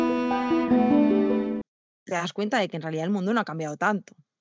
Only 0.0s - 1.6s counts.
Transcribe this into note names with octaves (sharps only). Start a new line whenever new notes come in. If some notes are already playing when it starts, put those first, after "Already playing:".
Already playing: B3 E4
B4
G5
E4
A3 B3
D4
G4
B4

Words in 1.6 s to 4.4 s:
te das cuenta de que en realidad el mundo no ha cambiado tanto.